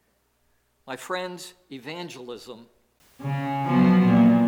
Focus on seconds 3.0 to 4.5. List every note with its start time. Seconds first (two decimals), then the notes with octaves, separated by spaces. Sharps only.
3.22 C#3
3.67 F3 F#3 B3
4.05 A#2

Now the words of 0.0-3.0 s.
My friends, evangelism